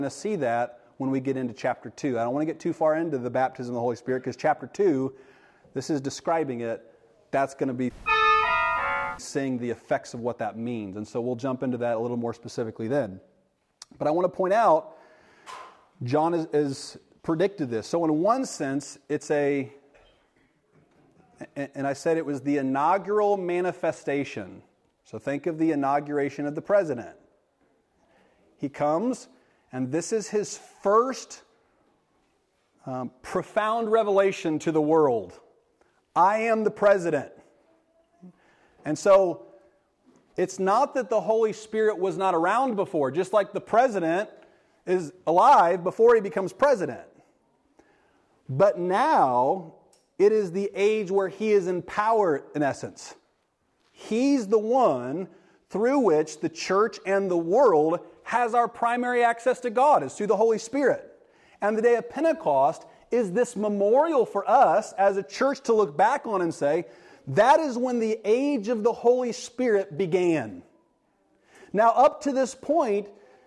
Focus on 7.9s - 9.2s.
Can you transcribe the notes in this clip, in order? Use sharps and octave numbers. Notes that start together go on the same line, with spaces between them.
A4 D#6
E5 F5 A#5 B5 D#6
B3 C4 C#5 F5 A5